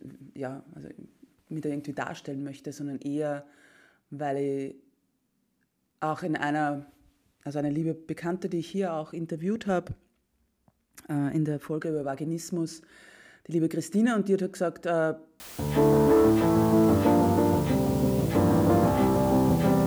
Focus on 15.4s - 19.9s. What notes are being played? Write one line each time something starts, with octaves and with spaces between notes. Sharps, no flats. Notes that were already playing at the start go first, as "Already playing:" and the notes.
D2
D3 A3 E4 A4
D2
D3 A3 E4 A4
A2
E3 A3 E4
A2
E3 A3 E4
G2
F3 A#3 D4
G2
F3 A#3 D4
D2
C3 G3
D2
C3 G3
A1
G2 F3 A#3 F4
A1
G2 F3 A#3 F4
C2
C3 G3
C2
C3 G3
E2
C3 G3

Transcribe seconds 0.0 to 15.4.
ja, also mich da irgendwie darstellen möchte, sondern eher, weil ich auch in einer, also eine liebe Bekannte, die ich hier auch interviewt habe, äh, in der Folge über Vaginismus, die liebe Christina, und die hat gesagt, äh,